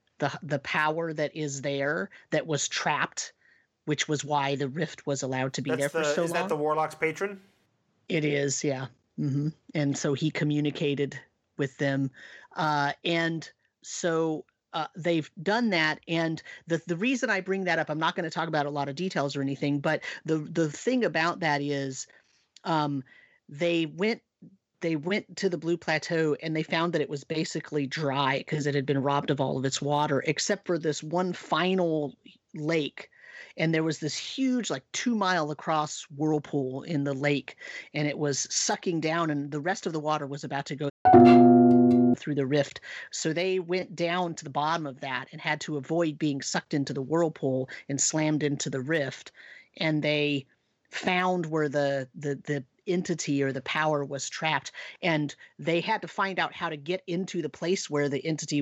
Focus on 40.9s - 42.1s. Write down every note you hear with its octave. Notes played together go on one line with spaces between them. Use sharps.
F#5
B2 F4 F5